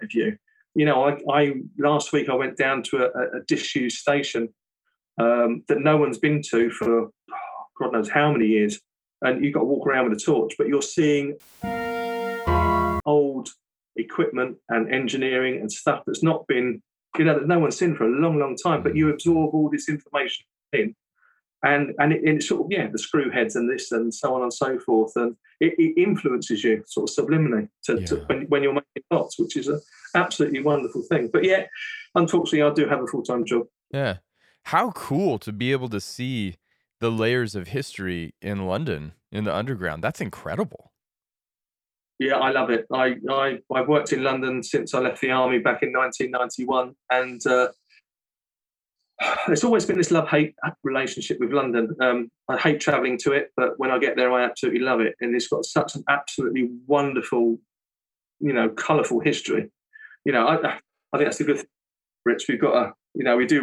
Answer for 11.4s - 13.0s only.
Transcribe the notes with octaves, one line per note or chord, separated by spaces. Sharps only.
G3 B3 A#4 F5
E2 F3 G#3 E5 F5 B5 C#6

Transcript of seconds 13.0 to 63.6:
old equipment and engineering and stuff that's not been, you know, that no one's seen for a long, long time. But you absorb all this information in, and and it, it sort of yeah, the screw heads and this and so on and so forth, and it, it influences you sort of subliminally to, yeah. to when, when, you're making pots, which is an absolutely wonderful thing. But yeah, unfortunately, I do have a full time job. Yeah. how cool to be able to see the layers of history in London in the underground. That's incredible. Yeah, I love it. I, I I've worked in London since I left the army back in 1991, and uh, it's always been this love hate relationship with London. Um, I hate travelling to it, but when I get there, I absolutely love it, and it's got such an absolutely wonderful, you know, colourful history. You know, I, I think that's a good thing, Rich. We've got a, you know, we do